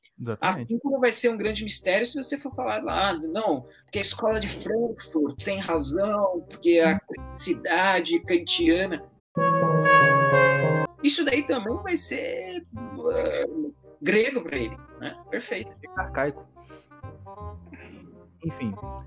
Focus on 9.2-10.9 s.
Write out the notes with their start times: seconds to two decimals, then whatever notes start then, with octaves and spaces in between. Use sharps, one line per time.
9.37 E3 C#5
9.62 E3
9.68 D#3
9.84 C#5
10.01 C#3
10.32 C#3 C5
10.63 D#3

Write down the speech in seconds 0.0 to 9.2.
Exatamente. Assim como vai ser um grande mistério se você for falar lá, não, porque a escola de Frankfurt tem razão, porque a criticidade kantiana.